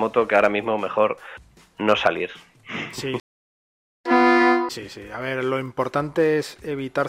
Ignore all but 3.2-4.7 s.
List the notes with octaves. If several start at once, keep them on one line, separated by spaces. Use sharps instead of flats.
B3 F4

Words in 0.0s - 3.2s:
moto, que ahora mismo mejor no salir. Sí,